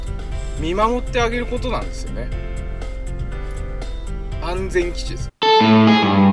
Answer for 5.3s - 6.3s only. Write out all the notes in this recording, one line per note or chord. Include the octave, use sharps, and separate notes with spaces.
A4
A2
G#4
G2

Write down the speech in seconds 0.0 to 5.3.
見守ってあげることなんですよね。安全基地です。